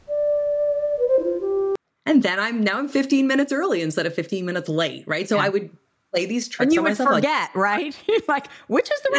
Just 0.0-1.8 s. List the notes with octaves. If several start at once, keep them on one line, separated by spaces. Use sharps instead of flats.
D5
B4
C5
E4
F4
G4